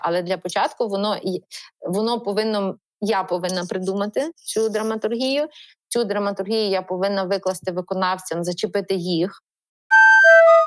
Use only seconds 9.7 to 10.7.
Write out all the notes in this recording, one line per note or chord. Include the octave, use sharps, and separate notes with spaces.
A5 G6
E5
D#6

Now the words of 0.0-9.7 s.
Але для початку воно воно повинно. Я повинна придумати цю драматургію. Цю драматургію я повинна викласти виконавцям, зачепити їх